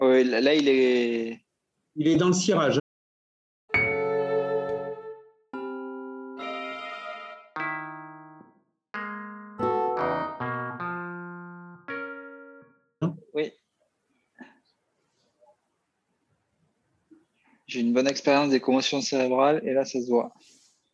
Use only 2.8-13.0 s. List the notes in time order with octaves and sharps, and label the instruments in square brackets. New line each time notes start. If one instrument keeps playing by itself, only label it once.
[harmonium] C#3 F#3 [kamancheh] A4 [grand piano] C#7
[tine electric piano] C4 G4 [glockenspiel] G#5 B5 F6
[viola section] D#5 F5 [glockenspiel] E6 C7 D7
[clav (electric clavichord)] D#3 E4
G#3 A#3
[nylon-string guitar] B3 F#4 [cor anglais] A4
[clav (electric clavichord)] E2 C#3 E3 [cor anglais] D#4
[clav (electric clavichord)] B2 A#3
F3
C#4 A#4